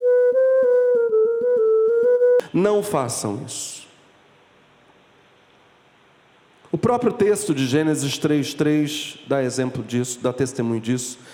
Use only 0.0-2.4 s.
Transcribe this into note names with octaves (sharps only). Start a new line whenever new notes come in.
B4
C5
B4
A#4
A4
A#4
B4
A4
A#4
B4
B4